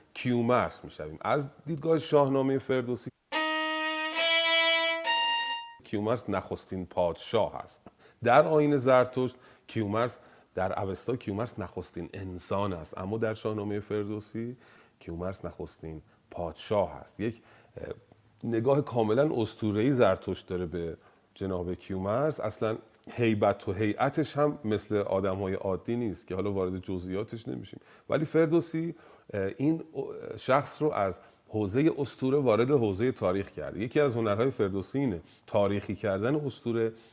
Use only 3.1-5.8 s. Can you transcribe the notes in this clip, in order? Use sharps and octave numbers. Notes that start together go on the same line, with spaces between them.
D#4
E4
A#5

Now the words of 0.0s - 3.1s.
کیومرث می‌شویم. از دیدگاه شاهنامه فردوسی